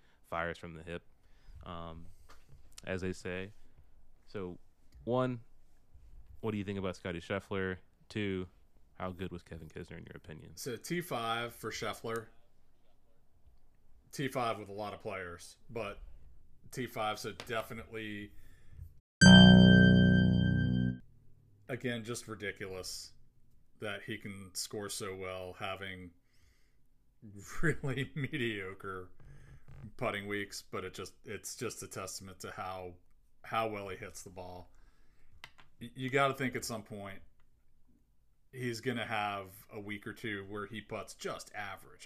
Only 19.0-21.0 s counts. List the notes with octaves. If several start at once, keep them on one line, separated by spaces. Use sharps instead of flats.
B1 F#2 D#3 F#3 G6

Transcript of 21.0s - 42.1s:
again just ridiculous that he can score so well having really mediocre putting weeks, but it just it's just a testament to how how well he hits the ball. You got to think at some point he's going to have a week or two where he puts just average.